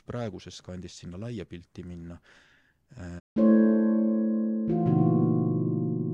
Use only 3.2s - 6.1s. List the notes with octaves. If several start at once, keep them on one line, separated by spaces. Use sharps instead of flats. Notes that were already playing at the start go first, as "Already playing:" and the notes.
A3 D4 E4 C5 C#5
E3 F4 F#4
A#2 C#3 E3 B3 D#4 F#4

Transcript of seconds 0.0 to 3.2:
praegusest kandist sinna laia pilti minna,